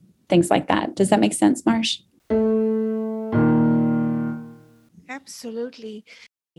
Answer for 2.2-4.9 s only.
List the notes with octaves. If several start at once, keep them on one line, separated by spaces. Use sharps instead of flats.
A3
A#2 D#3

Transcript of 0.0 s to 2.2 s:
things like that. Does that make sense, Marsh?